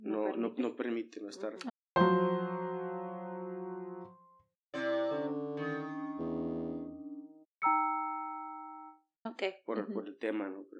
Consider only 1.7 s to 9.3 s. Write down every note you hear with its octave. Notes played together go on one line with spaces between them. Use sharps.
F3 F#3 C5
C3 C4 E4 D5
D3 C#4 D4
D#3
E2
D#4 G5 A#5 E6 C#7